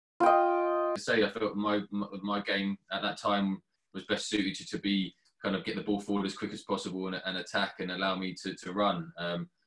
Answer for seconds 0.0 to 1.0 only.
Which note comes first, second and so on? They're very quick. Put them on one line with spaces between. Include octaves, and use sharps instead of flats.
F4 G5 D#5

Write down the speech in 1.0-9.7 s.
say I felt my, my, game at that time was best suited to, to be kind of get the ball forward as quick as possible and, and attack and allow me to, to run. Um,